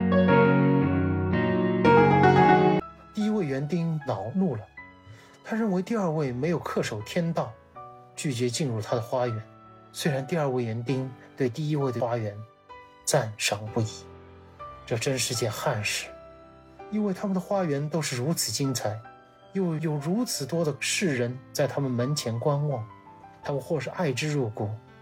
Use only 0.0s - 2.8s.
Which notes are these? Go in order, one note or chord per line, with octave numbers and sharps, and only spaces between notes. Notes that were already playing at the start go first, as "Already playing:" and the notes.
Already playing: F#2 F#3 A#3
C#5
C#3 F#3 A#3 C#4 A#4
F#2 D#3 F#3
A#2 F#3 D#4
F#2 C#3 A#3 D#4 A#4
G#4
G#4
F#4
D#3 F#3 D#4 G#4
F#4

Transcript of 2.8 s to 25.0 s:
第一位园丁恼怒了，他认为第二位没有恪守天道，拒绝进入他的花园。虽然第二位园丁对第一位的花园赞赏不已，这真是件憾事，因为他们的花园都是如此精彩，又有如此多的世人在他们门前观望，他们或是爱之入骨。